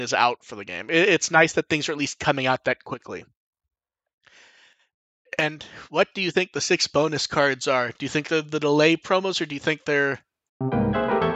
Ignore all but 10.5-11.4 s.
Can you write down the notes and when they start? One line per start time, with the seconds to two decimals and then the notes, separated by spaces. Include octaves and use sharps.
10.61 C3
10.72 C2 G#2 A#3 B4 G5
10.93 G#4 C5 E5 F#6 G#6
11.08 A3 G4 A#4 B4
11.21 E2 A4 E5 C#6 G6 G#6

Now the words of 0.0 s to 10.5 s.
is out for the game. It's nice that things are at least coming out that quickly. And what do you think the six bonus cards are? Do you think they're the delay promos, or do you think they're